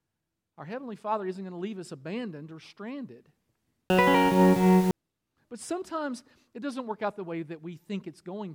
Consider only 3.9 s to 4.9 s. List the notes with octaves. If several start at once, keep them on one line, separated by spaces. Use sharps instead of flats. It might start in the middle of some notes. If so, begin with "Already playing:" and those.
Already playing: F#3
B4
C#4
A#4
F#3
F#3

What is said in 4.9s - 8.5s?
But sometimes it doesn't work out the way that we think it's going